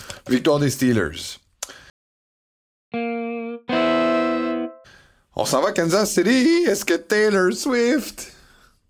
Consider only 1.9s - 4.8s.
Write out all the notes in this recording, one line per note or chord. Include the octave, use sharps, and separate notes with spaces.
A#3
B3 E4 C5 E5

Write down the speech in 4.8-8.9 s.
On s'en va à Kansas City. Est-ce que Taylor Swift,